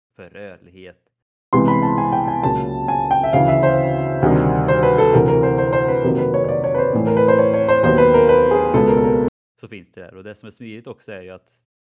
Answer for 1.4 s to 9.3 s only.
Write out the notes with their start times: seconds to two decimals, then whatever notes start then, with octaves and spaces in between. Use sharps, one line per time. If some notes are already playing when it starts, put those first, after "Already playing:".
1.53 C2 C3 E3 G#3 B3 C6
1.68 B5
1.83 A5
1.98 G#5
2.12 G5
2.28 G#5
2.43 C#2 C#3 F#3 A#3 A5
2.88 G#5
3.11 G5
3.24 E5
3.33 D2 C#3 E3 F5
3.48 E5
3.63 C5
4.22 D2 C3 D#3 G3
4.68 C5
4.83 B4
4.98 A4
5.13 D2 C3 E3 A#4
5.28 A#4
5.43 C5
5.58 C5
5.73 C5
5.88 B4
6.03 F2 C3 D#3 F#3 A#3 A#4
6.18 B4
6.34 C#5
6.44 C#5
6.49 D5
6.64 C#5
6.74 B4
6.78 C5
6.93 A2 E3 A3
7.07 A#4
7.17 B4
7.28 C5
7.39 C#5
7.54 C#5
7.68 C5
7.83 D#2 D#3 F#3 B3 C5
7.98 B4
8.14 A#4
8.29 B4
8.51 G#4
8.74 C#2 B2 G#3 B3 A4
8.88 A#4
8.97 A4
9.04 A#4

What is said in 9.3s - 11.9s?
så finns det där. Och det som är smidigt också är ju att